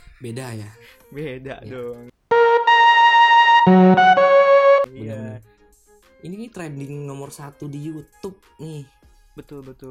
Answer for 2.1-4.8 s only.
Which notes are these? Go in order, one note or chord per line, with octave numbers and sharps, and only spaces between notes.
A#4
A#5
F#3
F#5
C#5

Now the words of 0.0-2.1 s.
Beda ya. Beda Iya, dong.